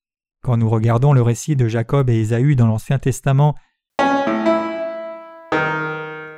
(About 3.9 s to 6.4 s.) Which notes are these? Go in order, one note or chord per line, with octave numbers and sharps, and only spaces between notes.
C#4
A2
E4
D#3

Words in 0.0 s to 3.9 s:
Quand nous regardons le récit de Jacob et Ésaü dans l'Ancien Testament,